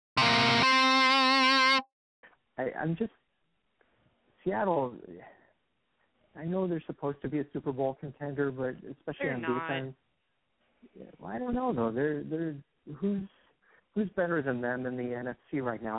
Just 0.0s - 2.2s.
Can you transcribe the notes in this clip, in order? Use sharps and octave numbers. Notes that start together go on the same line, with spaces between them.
C3 A#3
C4